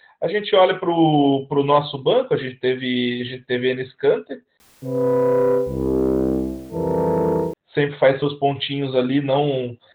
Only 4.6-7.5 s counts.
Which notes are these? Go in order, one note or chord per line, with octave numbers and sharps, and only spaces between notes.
C3 B4
C2
C2 F2 E3 G3 A4 A#4